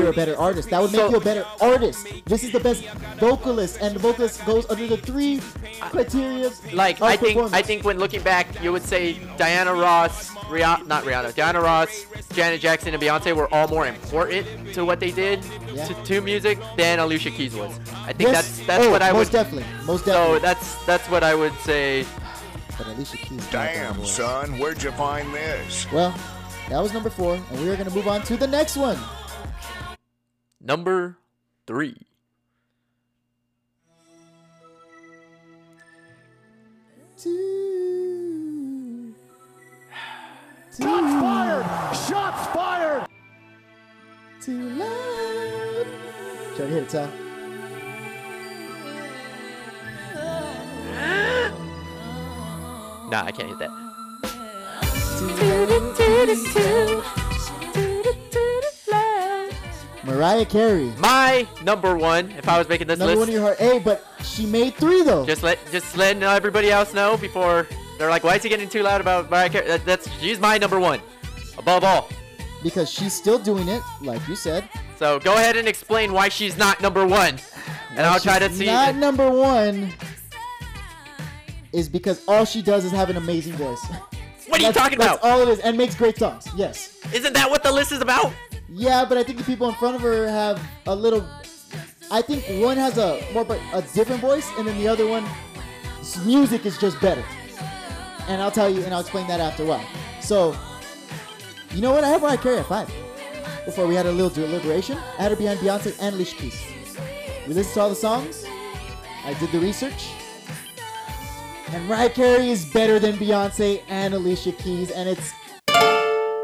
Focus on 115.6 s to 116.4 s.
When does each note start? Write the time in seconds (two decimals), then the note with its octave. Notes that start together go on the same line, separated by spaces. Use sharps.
115.68 D5
115.74 F5
115.80 A4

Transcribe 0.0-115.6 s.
You're a better artist, that would make So- you a better artist. This is the best vocalist, and the vocalist goes under the three criteria. Like I think I think when looking back, you would say Diana Ross, Rihanna, not Rihanna, Diana Ross, Janet Jackson, and Beyonce were all more important to what they did Yeah. to, to music than Alicia Keys was. I think Yes. that's that's oh, what I would most would. definitely, most definitely. So that's that's what I would say. but Alicia Keys. got that Damn, award. son, where'd you find this? Well, that was number four, and we are gonna move on to the next one. Number three. Shots mm. fired! Shots fired! Too loud. Try to hit it, Tom. Nah, I can't hit that. Mariah Carey. My number one, if I was making this Number one list, in your heart. Hey, but she made three though. just let just letting everybody else know before they're like, why is he getting too loud about Mariah Carey? That, that's she's my number one, above all. because she's still doing it, like you said. So go ahead and explain why she's not number one, and I'll try to She's see. Not number one is because all she does is have an amazing voice. What are you That's- talking That's about? all it is, and makes great songs. Yes. Isn't that what the list is about? Yeah, but I think the people in front of her have a little. I think one has a more but a different voice, and then the other one, music is just better. And I'll tell you, and I'll explain that after a while. So, you know what? I have Mariah Carey at five. Before we had a little deliberation, I had her behind Beyonce and Alicia Keys. We listened to all the songs. I did the research. And Mariah Carey is better than Beyonce and Alicia Keys, and it's